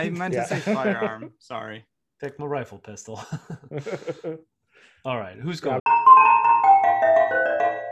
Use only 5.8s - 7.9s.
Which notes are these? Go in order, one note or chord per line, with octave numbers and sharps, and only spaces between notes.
A#5
C6
A5
A#5
A#5
G5
F5
E5
F5
C5
D5
F5